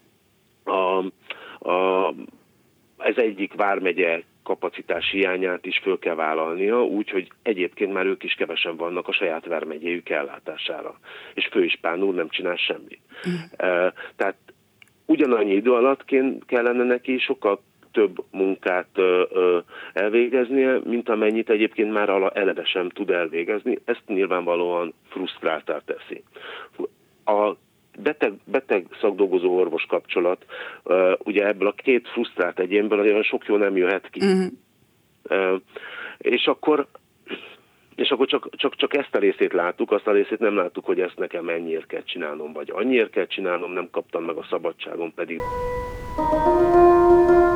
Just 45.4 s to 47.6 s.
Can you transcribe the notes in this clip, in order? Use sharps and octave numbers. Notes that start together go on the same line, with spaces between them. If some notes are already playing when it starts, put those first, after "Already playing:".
Already playing: B4
D#4
D#4
F4
F4
F4
F4
F4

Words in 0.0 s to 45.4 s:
a, a ez egyik vármegye kapacitás hiányát is föl kell vállalnia, úgyhogy egyébként már ők is kevesen vannak a saját vármegyéjük ellátására. És főispán úr nem csinál semmit. Mm. Tehát ugyanannyi idő alatt kellene neki sokkal több munkát elvégeznie, mint amennyit egyébként már eleve sem tud elvégezni. Ezt nyilvánvalóan frusztráltá teszi. A beteg, beteg szakdolgozó orvos kapcsolat, ugye ebből a két frusztrált egyénből olyan sok jó nem jöhet ki. Uh-huh. Uh, és akkor és akkor csak, csak, csak ezt a részét láttuk, azt a részét nem láttuk, hogy ezt nekem mennyiért kell csinálnom, vagy annyiért kell csinálnom, nem kaptam meg a szabadságon, pedig